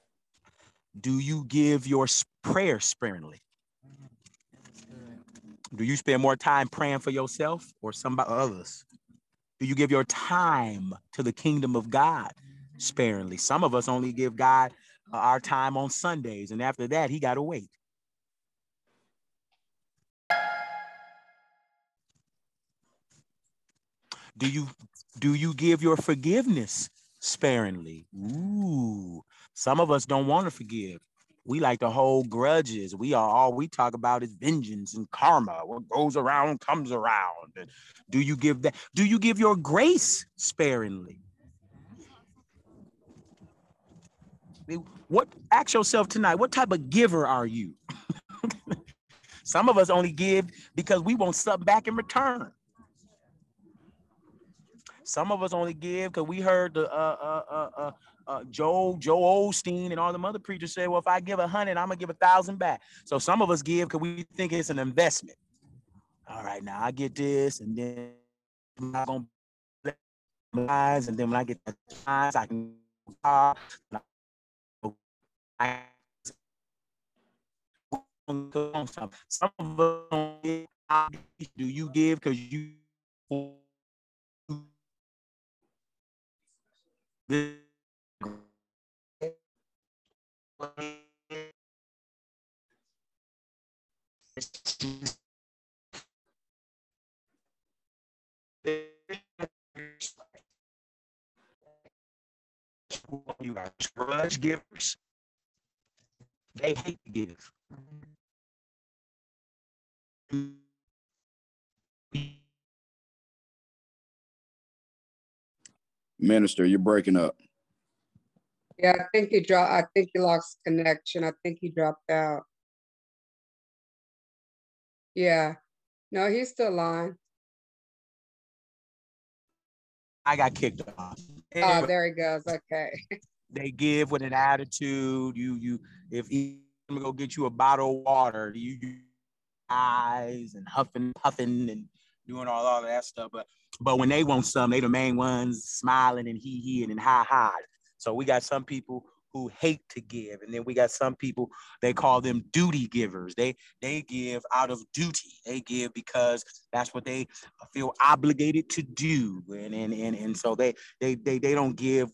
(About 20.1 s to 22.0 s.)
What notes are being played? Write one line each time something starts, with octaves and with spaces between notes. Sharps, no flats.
F5 G#5 F6 G#6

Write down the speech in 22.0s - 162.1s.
Do you do you give your forgiveness sparingly? Ooh, some of us don't want to forgive. We like to hold grudges. We are all we talk about is vengeance and karma. What goes around comes around. And do you give that? Do you give your grace sparingly? What ask yourself tonight, what type of giver are you? Some of us only give because we want something back in return. Some of us only give because we heard the uh, uh, uh, uh, uh, Joe Joel Osteen and all them other preachers say, well, if I give a hundred, I'm gonna give a thousand back. So some of us give because we think it's an investment. All right, now I get this, and then I'm not gonna eyes, and then when I get the eyes, I can. Uh, some of us do you give because you you are grudge givers. They hate to give. Minister, you're breaking up. Yeah, I think he dropped. I think he lost connection. I think he dropped out. Yeah. No, he's still on. I got kicked off. Oh, there he goes. Okay. they give with an attitude. You you if he I'm gonna go get you a bottle of water, you, you eyes and huffing, puffing and doing all, all of that stuff. But but when they want some, they the main ones smiling and hee hee and ha ha. So we got some people who hate to give, and then we got some people they call them duty givers. They they give out of duty. They give because that's what they feel obligated to do, and and and, and so they they they they don't give